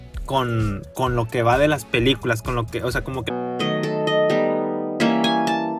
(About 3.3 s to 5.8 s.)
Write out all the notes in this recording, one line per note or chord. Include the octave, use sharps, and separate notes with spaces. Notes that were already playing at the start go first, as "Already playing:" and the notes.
Already playing: B2 F#3 B3 G#5
D#3 F#3 A3 D#5
A4
D#5
G3 B3 D#4
E3 G3 A#3 C#4 E5
G#5
A5